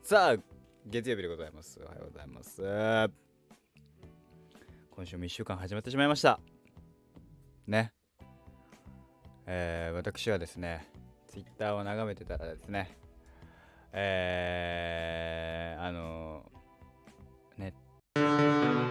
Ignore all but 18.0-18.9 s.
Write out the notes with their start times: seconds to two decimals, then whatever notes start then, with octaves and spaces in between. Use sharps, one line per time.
18.16 D3
18.39 D3
18.62 B2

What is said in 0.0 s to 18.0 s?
さあ、月曜日でございます。おはようございます。今週も1週間始まってしまいました。ね。えー、私はですね、ツイッターを眺めてたらですね、えー、あのね、